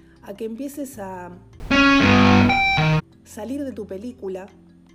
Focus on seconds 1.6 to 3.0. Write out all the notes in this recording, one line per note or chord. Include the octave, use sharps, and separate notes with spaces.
C#4
G2 B3
G5
D#3